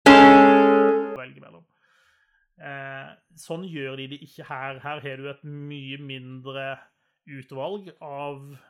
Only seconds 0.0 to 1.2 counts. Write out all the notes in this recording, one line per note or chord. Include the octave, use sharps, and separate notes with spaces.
G#3 C#4 A4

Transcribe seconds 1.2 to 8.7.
velge mellom. Uh, sånn gjør de det ikke her. Her har du et mye mindre utvalg av